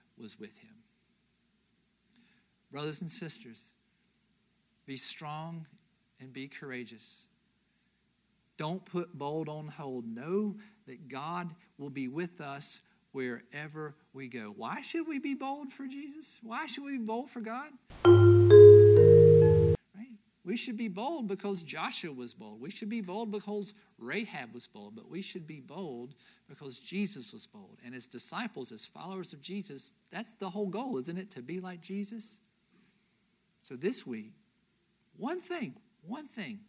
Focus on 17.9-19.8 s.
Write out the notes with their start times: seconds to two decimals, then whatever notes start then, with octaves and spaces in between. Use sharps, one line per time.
18.05 G#2 F4
18.50 G#2 G#4
18.96 D#3 A#4
19.42 F2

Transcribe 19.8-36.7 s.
Right? We should be bold because Joshua was bold. We should be bold because Rahab was bold. But we should be bold because Jesus was bold. And as disciples, as followers of Jesus, that's the whole goal, isn't it? To be like Jesus. So this week, one thing, one thing.